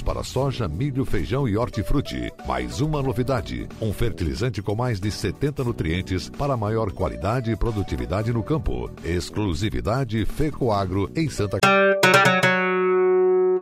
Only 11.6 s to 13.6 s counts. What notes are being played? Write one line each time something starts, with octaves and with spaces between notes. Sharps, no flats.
G3
F#3
G3
F#3
F#3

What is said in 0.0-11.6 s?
para soja, milho, feijão e hortifruti. Mais uma novidade: um fertilizante com mais de 70 nutrientes para maior qualidade e produtividade no campo. Exclusividade Fecoagro em Santa